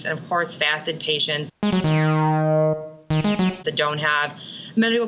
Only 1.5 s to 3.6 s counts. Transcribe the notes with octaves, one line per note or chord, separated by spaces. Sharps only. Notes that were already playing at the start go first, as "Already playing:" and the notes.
G#3
F#3
D#3
D#3
G#3
F#3